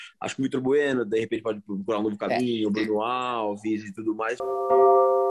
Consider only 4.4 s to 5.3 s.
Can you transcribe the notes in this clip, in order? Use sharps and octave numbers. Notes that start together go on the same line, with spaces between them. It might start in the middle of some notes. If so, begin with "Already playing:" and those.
Already playing: G4 C5 F5 A#5 D6
G4 C5 F5 A#5 D6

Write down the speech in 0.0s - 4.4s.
Acho que o Vitor Bueno, de repente, pode procurar um novo caminho, o Bruno Alves e tudo mais.